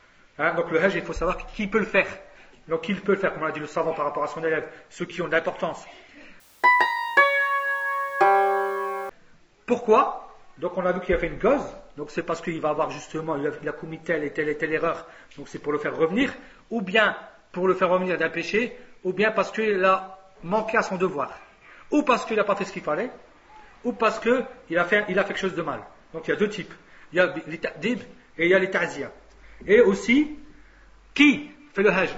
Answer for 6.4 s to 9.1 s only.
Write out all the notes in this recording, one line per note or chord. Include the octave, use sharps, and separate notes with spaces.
B5
A#5
C#5
G3